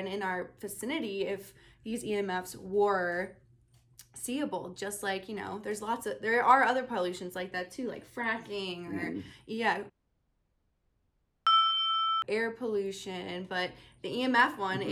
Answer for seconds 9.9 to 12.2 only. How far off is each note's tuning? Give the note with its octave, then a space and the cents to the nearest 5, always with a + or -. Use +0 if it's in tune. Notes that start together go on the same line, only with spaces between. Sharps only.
E6 +5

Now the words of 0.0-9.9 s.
and in our vicinity if these EMFs were seeable just like you know there's lots of there are other pollutions like that too like fracking or mm. yeah